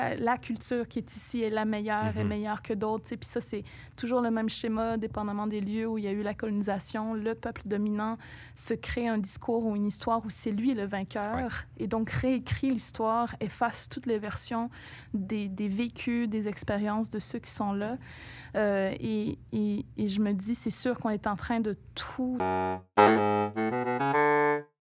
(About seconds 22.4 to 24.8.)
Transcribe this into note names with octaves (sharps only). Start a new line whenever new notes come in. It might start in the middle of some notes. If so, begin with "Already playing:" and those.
Already playing: F#2
G#2
A2
G#2
A2
B2
B2
C#3
D3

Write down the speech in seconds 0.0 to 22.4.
la culture qui est ici est la meilleure, est mhm. meilleure que d'autres. Puis ça, c'est toujours le même schéma, dépendamment des lieux où il y a eu la colonisation. Le peuple dominant se crée un discours ou une histoire où c'est lui le vainqueur. Et donc réécrit l'histoire, efface toutes les versions des, des vécus, des expériences de ceux qui sont là. Euh, et, et, et, je me dis, c'est sûr qu'on est en train de tout